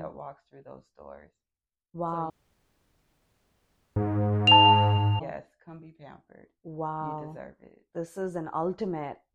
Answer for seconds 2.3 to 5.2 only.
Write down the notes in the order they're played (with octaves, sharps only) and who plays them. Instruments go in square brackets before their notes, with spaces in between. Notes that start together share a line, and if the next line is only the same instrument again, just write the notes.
[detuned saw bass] G#2
[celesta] A5 F7